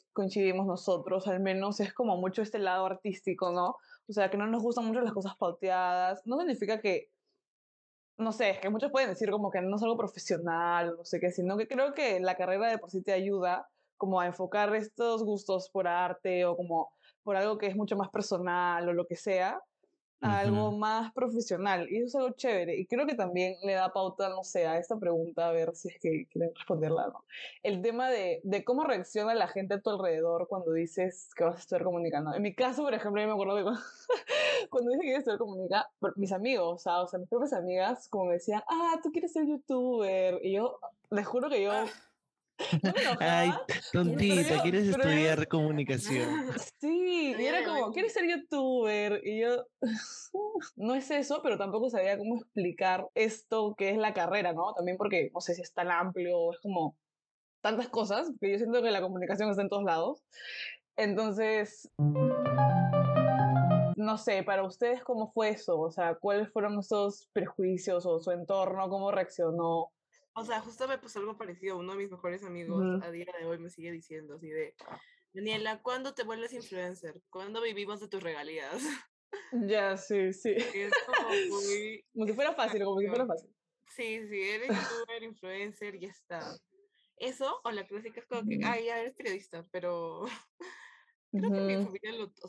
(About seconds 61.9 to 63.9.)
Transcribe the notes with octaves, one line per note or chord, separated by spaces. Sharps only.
D3
C5
B3
D5
C3 D5
G#5
F3 G5
C3 D5
D5
C4 D#5
G5
C3 G#5
F5
F3
D#5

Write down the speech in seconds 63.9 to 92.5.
no sé, para ustedes, ¿cómo fue eso? O sea, ¿cuáles fueron esos prejuicios o su entorno? ¿Cómo reaccionó? O sea, justo me pasó algo parecido. Uno de mis mejores amigos Ujú. a día de hoy me sigue diciendo así de, Daniela, ¿cuándo te vuelves influencer? ¿Cuándo vivimos de tus regalías? Ya, sí, sí. Es como muy... Como si fuera fácil, como si fuera fácil. Sí, sí, eres youtuber, influencer, ya está. Eso, o la clásica es como que, ay, ya eres periodista, pero creo que mi familia, lo, o